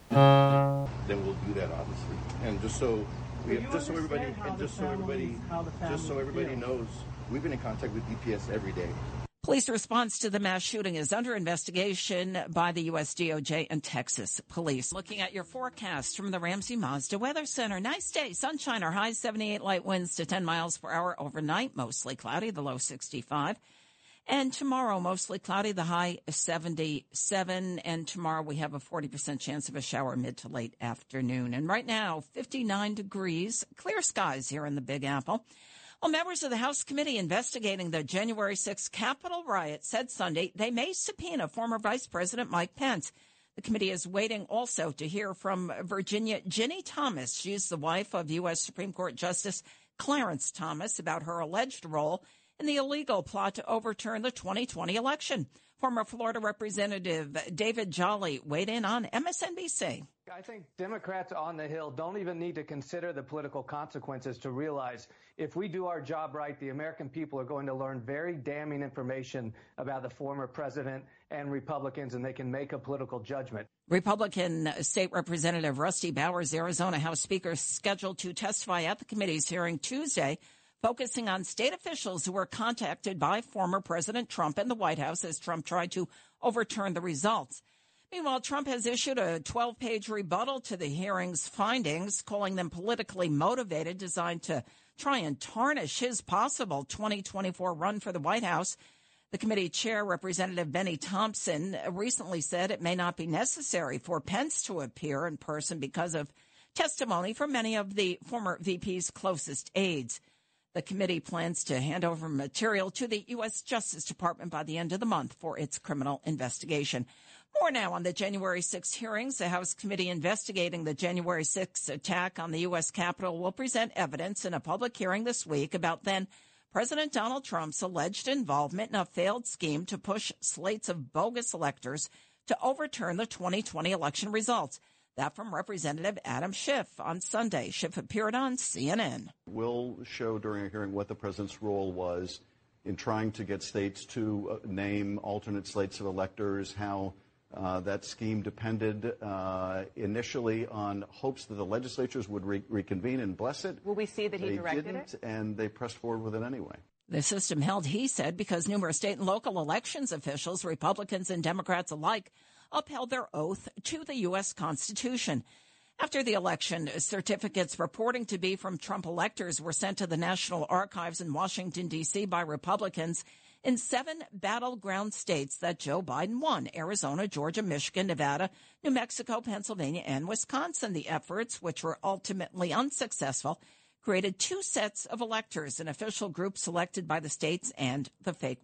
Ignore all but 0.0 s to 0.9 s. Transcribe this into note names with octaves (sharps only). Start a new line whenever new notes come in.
C#3